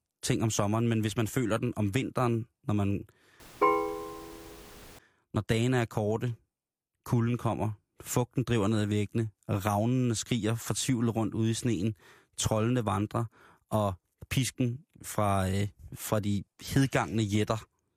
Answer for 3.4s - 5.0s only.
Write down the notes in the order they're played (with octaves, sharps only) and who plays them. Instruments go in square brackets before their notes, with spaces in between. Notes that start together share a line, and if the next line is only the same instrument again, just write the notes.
[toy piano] E4 G#4 B4 G5 B5 C6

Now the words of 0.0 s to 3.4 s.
ting om sommeren, men hvis man føler den om vinteren, når, man,